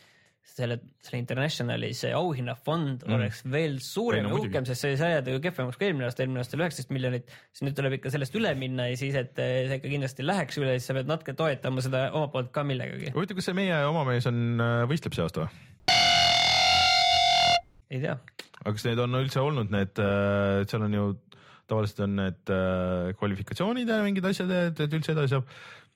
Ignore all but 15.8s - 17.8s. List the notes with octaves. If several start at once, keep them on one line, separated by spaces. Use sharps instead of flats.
F5 F#5